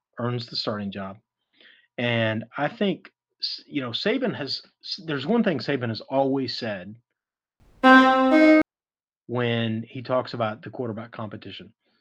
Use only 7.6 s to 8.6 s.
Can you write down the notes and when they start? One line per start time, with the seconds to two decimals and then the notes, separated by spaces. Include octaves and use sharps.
7.84 C4
8.32 D#4